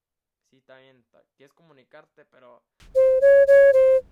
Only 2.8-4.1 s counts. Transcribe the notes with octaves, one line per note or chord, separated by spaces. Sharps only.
C5
C#5
C#5
C5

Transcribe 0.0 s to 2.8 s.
Sí, también quieres comunicarte, pero